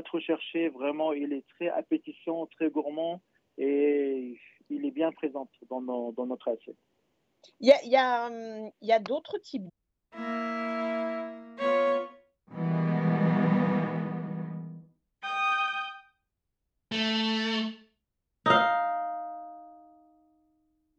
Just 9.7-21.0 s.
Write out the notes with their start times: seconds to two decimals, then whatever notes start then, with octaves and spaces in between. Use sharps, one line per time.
10.15 A#3 E4
11.59 B3 F4 C#5
12.51 B2 D#3 E3 G3 G#3 B3
15.22 G5 D#6 G6
16.92 A3
18.46 D#4 F5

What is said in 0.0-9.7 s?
trop chercher. Vraiment, il est très appétissant, très gourmand et il est bien présent dans, dans notre assiette. Il y a, hum, d'autres types